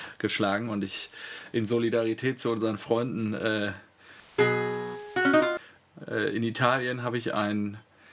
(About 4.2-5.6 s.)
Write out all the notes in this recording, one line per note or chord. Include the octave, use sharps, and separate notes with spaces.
B2 F#3 G#4
F#4
C#4
D#4
F4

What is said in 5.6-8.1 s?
äh, in Italien habe ich ein